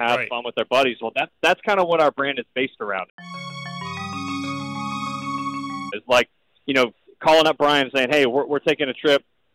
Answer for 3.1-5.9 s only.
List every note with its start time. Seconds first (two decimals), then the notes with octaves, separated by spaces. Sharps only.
3.18 F3 C#6
3.34 C#3
3.50 C#3
3.66 F3
3.81 G2 D#6
3.97 G3
4.12 C#4 C#6
4.28 C#4
4.44 C#3
4.59 G#3
4.75 G#3 D#6
4.91 C4
5.07 C#3 C#6
5.22 C#4
5.38 C#4
5.54 C#4
5.70 G3